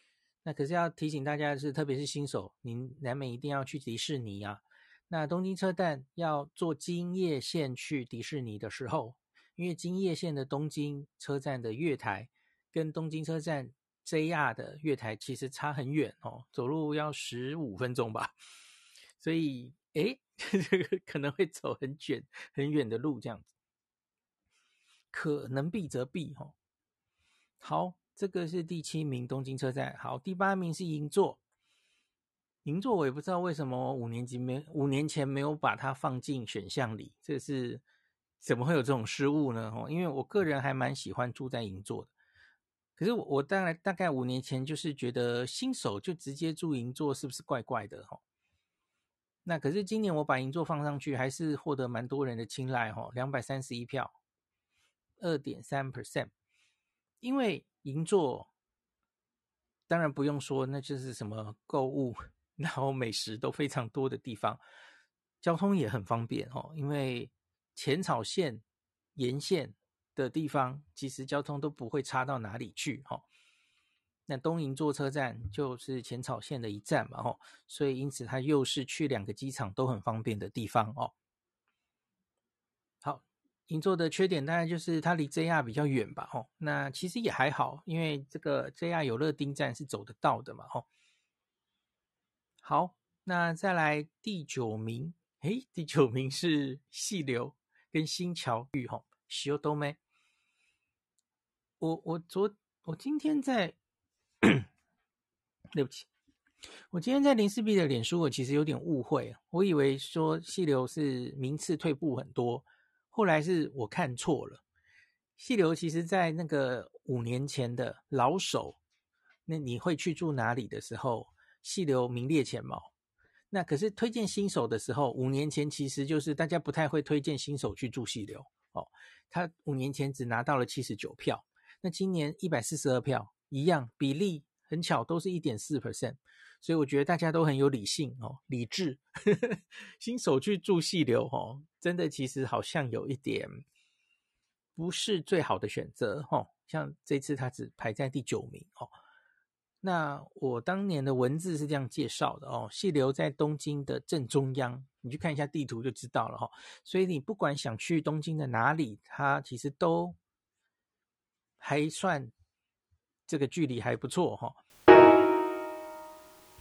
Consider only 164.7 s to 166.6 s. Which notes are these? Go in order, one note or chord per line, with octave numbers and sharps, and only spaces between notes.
D#4 E4 F#4 A#4 F#5 G#5